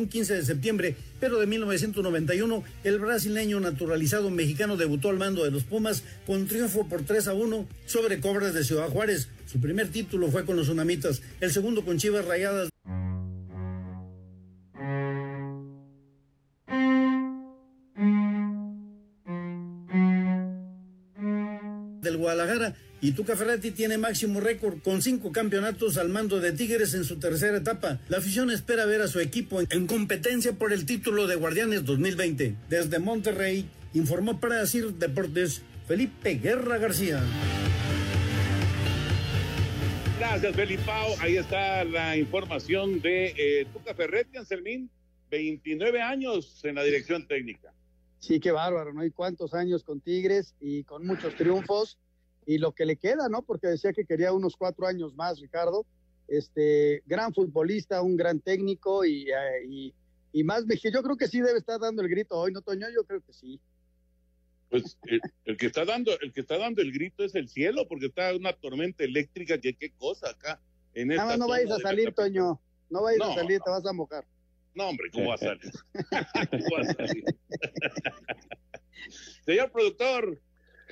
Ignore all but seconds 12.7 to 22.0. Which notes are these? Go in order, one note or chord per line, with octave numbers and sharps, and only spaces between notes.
F#2
F#2
C#3
C4
G#3
F3
F#3
G#3